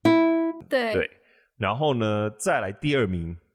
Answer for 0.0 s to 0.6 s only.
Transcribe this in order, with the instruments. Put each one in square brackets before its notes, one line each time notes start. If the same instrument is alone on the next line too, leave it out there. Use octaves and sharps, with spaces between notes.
[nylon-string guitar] E4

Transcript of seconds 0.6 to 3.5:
对。对。然后呢，再来第二名，